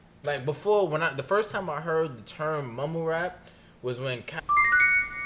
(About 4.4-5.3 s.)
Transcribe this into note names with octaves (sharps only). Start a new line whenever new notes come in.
D6
C7
A#6
F#6
C#7